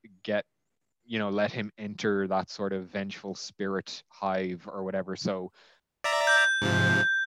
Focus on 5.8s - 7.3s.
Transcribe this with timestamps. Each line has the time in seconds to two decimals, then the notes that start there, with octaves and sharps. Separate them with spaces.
6.04 D5 E5 A#5
6.27 G6
6.62 G#2 C3 F3